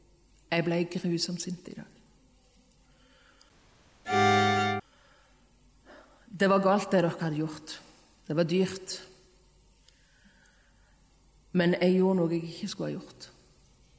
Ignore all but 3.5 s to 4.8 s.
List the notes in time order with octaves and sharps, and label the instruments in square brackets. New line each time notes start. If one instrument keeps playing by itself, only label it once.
[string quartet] G#2 G4 F5 F#5 A6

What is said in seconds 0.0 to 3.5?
jeg ble grusomt sint i dag.